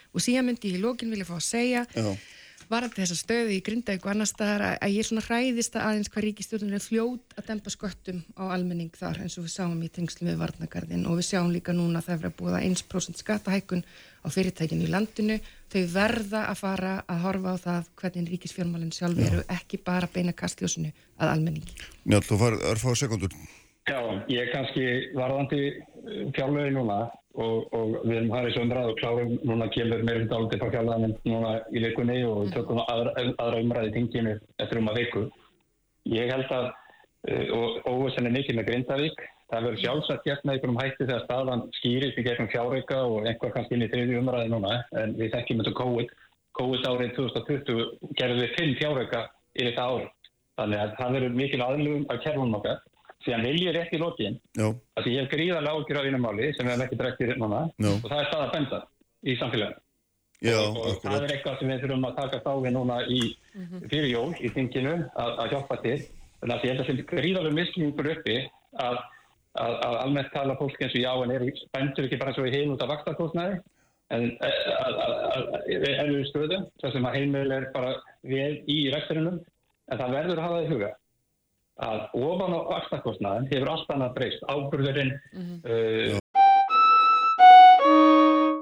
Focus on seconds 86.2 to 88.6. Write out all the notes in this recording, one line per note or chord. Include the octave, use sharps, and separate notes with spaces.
G5
E6
F#5
D#4 C#5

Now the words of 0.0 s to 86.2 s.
Og síðan myndi ég í lókin vilja fá að segja já. Varandi þessa stöðu í Grindavík og annar staðar að, ég er svona hræðist að aðeins hvað ríkistjórnum er fljót að dempa sköttum á almenning þar eins og við sáum í tengslu með varnagarðin og við sjáum líka núna að það er verið að búa 1% skattahækun á fyrirtækinu í landinu. Þau verða að fara að horfa á það hvernig ríkisfjármálinn sjálf eru ekki bara beina kastljósinu að almenningi. Njáll, þú farið örfá sekundur Já, ég er kannski varðandi fjárlögi núna og, og við erum harið sömrað og klárum núna kemur meirinn dáliti frá fjárlögin núna í vikunni og við tökum aðra, aðra umræði tinginu eftir um að viku. Ég held að uh, og óvissan er mikil með Grindavík það verður sjálfsagt gert með einhverjum hætti þegar staðan skýrist í gegnum fjárreika og einhver kannski inn í þriðju umræði núna en við þekkjum þetta COVID COVID árið 2020 gerðum við fimm fjárreika yfir það árið. Þannig að það verður mikil aðlugum af kerfunum okkar síðan vil ég rétt í lokin Já, að ég hef gríðarlega ágjur á einu máli sem við hefum ekki drektir núna Já. og það er staða benda í samfélaginu. Já, og það akkurat. er eitthvað sem við þurfum að taka við núna í fyrir jól í þinginu að, að hjálpa til. Þannig að ég held að þetta er gríðarlega mislingur uppi að, að, að almennt tala fólk eins og já en er bendur ekki bara svo í heim út af vaktarkostnaði en að- að- að- við erum við stöðu þar sem að heimil er bara vel í reksturinnum en það verður að hafa það í huga að ofan á vakstakostnaðin hefur allt annað breyst, áburðurinn, Já, já.